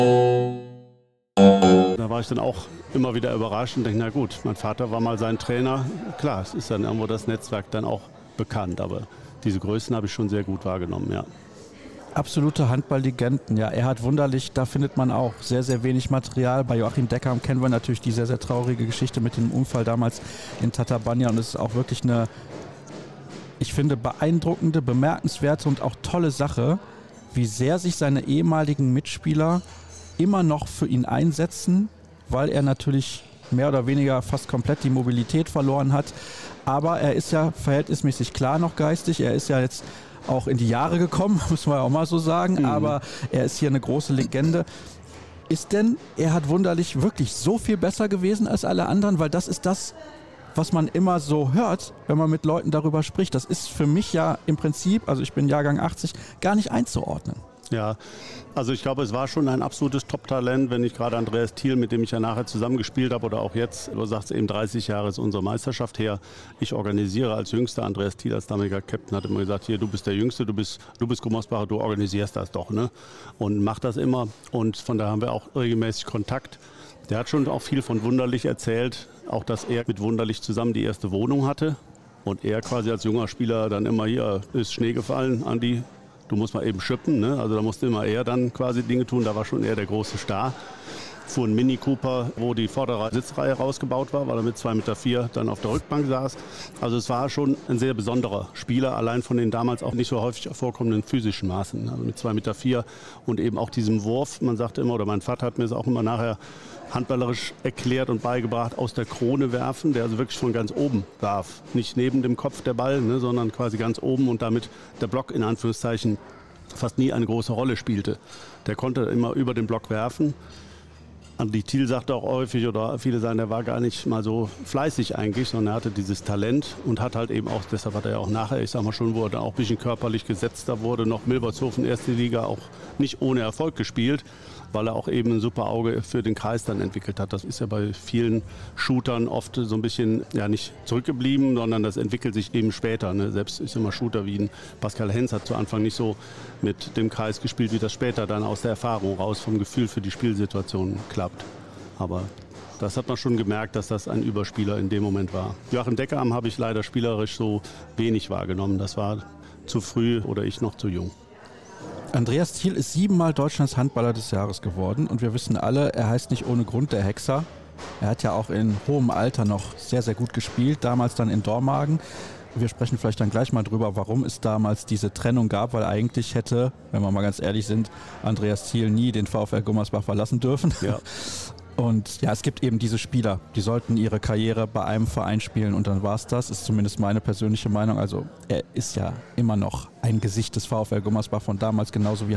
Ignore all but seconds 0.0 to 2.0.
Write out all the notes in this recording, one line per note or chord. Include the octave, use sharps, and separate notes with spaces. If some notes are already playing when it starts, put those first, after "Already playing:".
Already playing: B2
G2
F#2